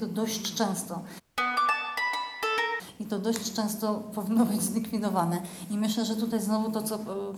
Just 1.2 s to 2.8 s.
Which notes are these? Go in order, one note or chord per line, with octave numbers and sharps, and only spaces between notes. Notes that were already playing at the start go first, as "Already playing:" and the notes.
B3
D6
A5
B5
B5
A4
A#4